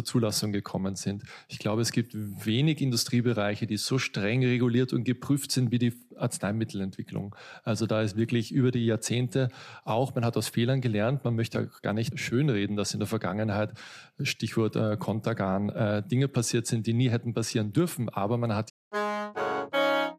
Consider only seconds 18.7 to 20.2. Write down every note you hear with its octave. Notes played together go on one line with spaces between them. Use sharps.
G#3
F#2 A2 C#3 G#3 C#4 F#5
F3 C#4 D#4